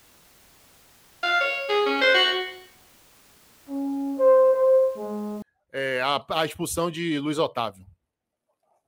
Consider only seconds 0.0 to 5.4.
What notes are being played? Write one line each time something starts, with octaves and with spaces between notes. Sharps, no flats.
F5
C#5
G#4
C#4
C5
F#4
C#4
C5
C5
G#3